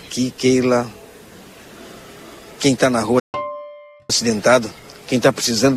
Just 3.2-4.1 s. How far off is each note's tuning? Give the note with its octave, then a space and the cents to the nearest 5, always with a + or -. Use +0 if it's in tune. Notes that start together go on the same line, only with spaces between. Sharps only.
D5 +0 C6 +0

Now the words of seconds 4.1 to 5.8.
acidentado, quem está precisando